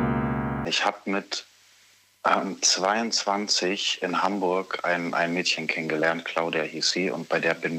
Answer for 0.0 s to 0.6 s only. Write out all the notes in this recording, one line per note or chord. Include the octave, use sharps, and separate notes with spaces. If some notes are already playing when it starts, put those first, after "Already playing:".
Already playing: C#2 B2 A#3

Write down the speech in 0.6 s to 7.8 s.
Ich habe mit ähm, 22 in Hamburg ein, ein Mädchen kennengelernt, Claudia hieß sie, und bei der bin